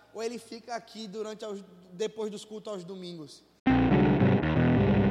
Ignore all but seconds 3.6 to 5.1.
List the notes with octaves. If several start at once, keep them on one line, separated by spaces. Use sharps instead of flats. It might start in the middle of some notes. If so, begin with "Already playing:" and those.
A#1 C4
C2 D3 F#3 G#3
G#2 C3 F#3 G3
D#2
E2 B2
G1 C2 G#2 G3